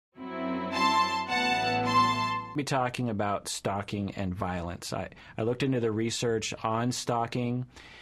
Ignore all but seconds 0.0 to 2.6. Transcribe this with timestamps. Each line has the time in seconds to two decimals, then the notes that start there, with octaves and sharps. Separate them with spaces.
0.18 F#2 F#3 C4 E4
0.73 A5 C6
1.30 A1 A2 F#3 B3 E4 F#5 A5
1.85 A5 C6